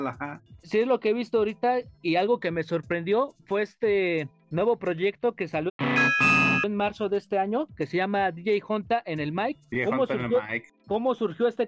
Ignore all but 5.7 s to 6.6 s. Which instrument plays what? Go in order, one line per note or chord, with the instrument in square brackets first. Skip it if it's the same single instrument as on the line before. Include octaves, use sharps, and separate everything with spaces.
[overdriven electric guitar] C#3 B3
[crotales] E6 G#6 D#7
[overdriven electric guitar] F#2 C3 [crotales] D#6 D#7 E7